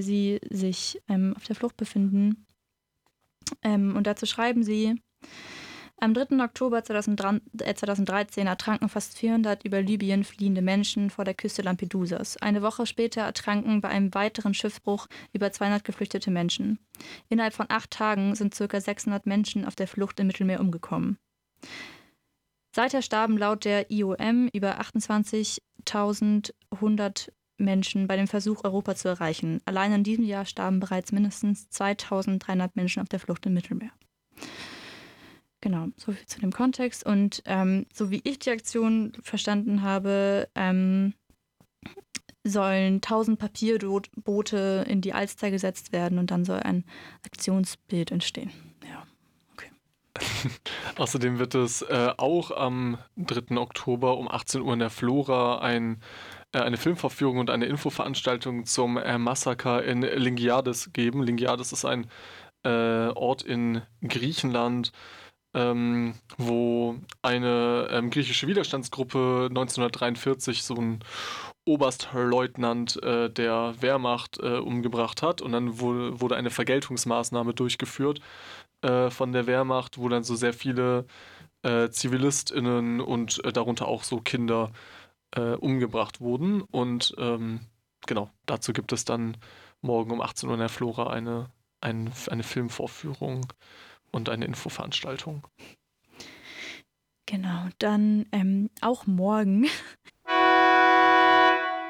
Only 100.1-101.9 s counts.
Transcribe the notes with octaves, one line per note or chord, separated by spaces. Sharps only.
E4 F#4 B4